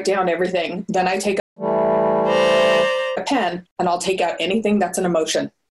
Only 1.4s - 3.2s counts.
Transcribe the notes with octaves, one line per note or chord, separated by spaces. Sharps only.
E3 G3 A3
C5 D5 A#5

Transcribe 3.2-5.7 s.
a pen and I'll take out anything that's an emotion.